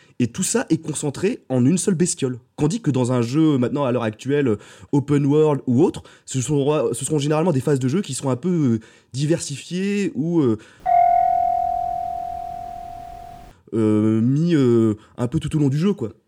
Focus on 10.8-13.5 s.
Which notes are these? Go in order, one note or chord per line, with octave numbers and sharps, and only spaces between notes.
F5 F#5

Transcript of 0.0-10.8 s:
Et tout ça est concentré en une seule bestiole. Tandis que dans un jeu, maintenant, à l'heure actuelle, euh, open world ou autre, ce sont, ce seront généralement des phases de jeu qui seront un peu euh, diversifiées ou euh,